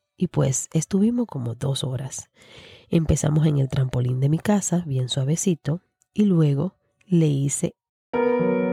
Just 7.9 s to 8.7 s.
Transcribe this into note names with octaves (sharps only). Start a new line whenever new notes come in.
B3 A#4
F#3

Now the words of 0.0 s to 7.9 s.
Y pues estuvimos como dos horas. Empezamos en el trampolín de mi casa, bien suavecito, y luego le hice